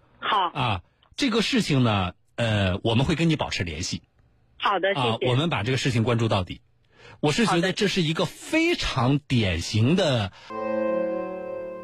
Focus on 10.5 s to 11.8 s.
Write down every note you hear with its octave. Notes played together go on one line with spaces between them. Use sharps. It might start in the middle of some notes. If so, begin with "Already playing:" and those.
Already playing: A2 C5
F#3
A2